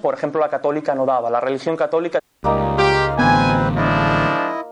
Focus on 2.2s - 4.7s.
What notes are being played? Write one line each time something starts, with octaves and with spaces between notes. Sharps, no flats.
C#2 G3 A#3 D#4
F4 G4 F5
A1 D3 B3 C4 B4 C5 G#5
F3 G#3 D4 E4 D#5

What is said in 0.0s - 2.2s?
por ejemplo la católica, no daba. La religión católica